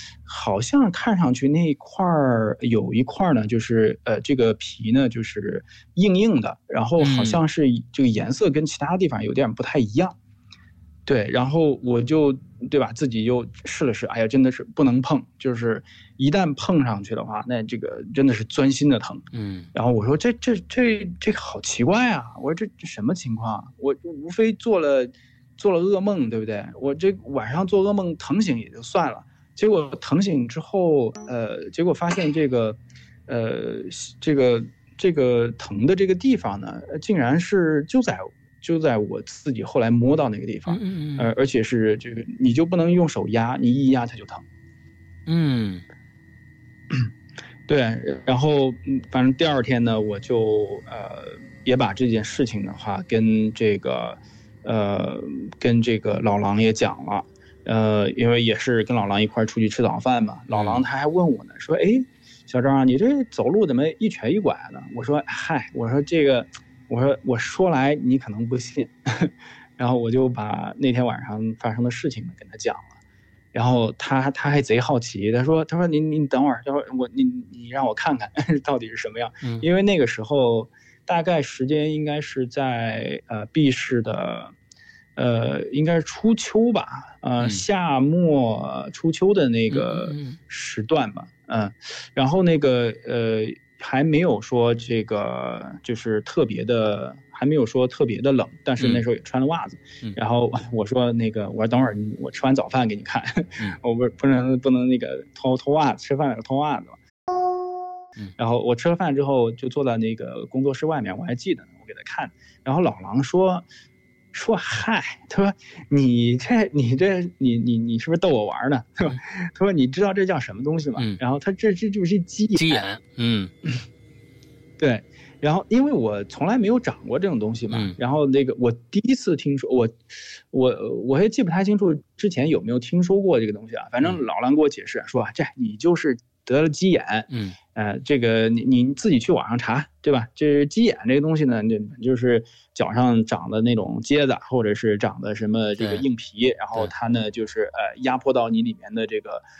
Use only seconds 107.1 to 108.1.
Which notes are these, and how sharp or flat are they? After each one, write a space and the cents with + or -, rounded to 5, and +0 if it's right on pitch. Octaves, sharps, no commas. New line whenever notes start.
F#4 -35